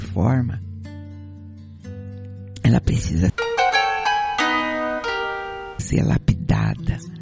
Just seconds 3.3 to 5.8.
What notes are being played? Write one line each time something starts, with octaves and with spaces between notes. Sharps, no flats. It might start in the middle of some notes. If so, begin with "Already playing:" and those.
A#4 A#5
C5 F#5 G5 F#6
A4 C#5 G5
G#5 B5 G6
B3 D#4 D#5
G4 A#4